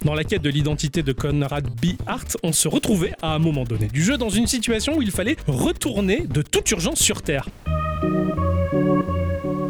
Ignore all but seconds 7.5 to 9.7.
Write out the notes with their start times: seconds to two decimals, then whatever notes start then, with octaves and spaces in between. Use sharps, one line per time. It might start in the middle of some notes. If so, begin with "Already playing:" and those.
7.66 D#2 D#5
8.02 D#3 F#3 D#5
8.37 F2 C#5
8.72 D3 F#3
9.07 F2 C#5
9.44 D3 F#3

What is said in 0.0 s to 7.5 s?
Dans la quête de l'identité de Conrad B. Hart, on se retrouvait à un moment donné du jeu dans une situation où il fallait retourner de toute urgence sur Terre.